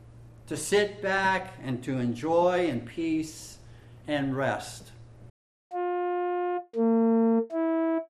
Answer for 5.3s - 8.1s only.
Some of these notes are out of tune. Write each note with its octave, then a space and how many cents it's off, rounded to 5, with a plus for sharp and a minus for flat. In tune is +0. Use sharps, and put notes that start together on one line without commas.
F4 +30
A#3 -40
E4 -15